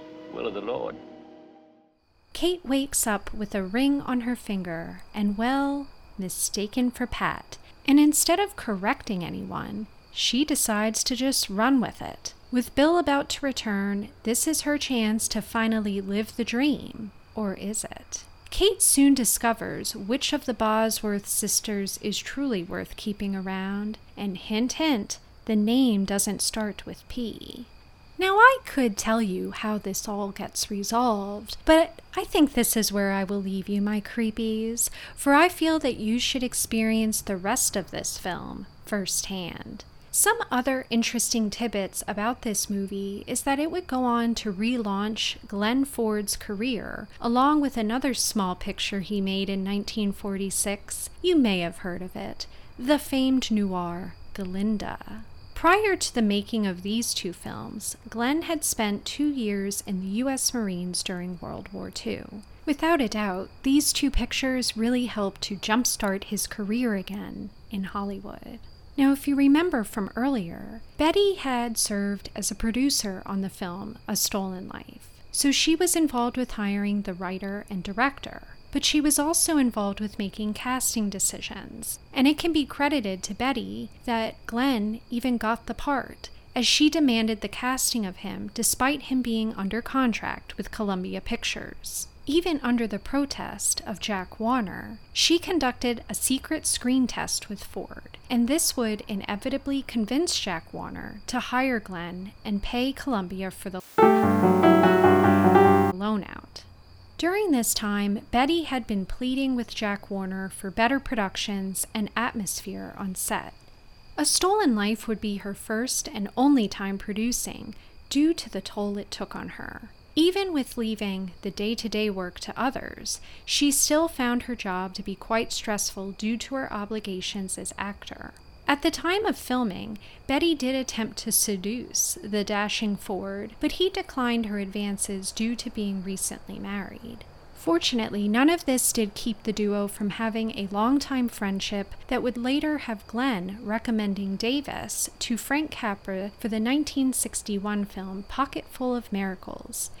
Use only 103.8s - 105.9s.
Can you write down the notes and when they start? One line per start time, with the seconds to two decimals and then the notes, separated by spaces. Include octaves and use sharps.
103.98 A4
104.02 A3 G4
104.23 G2
104.43 F#3
104.63 F#3 E4
104.83 F#3 F#4
105.04 G2 F#4
105.24 G2 G4
105.44 F#3
105.55 G4
105.65 G2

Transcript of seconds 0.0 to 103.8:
will of the Lord. Kate wakes up with a ring on her finger and, well, mistaken for Pat. And instead of correcting anyone, she decides to just run with it. With Bill about to return, this is her chance to finally live the dream. Or is it? Kate soon discovers which of the Bosworth sisters is truly worth keeping around, and hint, hint, the name doesn't start with P. Now, I could tell you how this all gets resolved, but I think this is where I will leave you, my creepies, for I feel that you should experience the rest of this film firsthand. Some other interesting tidbits about this movie is that it would go on to relaunch Glenn Ford's career, along with another small picture he made in 1946. You may have heard of it the famed noir Gilda. Prior to the making of these two films, Glenn had spent two years in the U.S. Marines during World War II. Without a doubt, these two pictures really helped to jumpstart his career again in Hollywood. Now, if you remember from earlier, Bette had served as a producer on the film A Stolen Life, so she was involved with hiring the writer and director but she was also involved with making casting decisions. And it can be credited to Bette that Glenn even got the part, as she demanded the casting of him despite him being under contract with Columbia Pictures. Even under the protest of Jack Warner, she conducted a secret screen test with Ford, and this would inevitably convince Jack Warner to hire Glenn and pay Columbia for the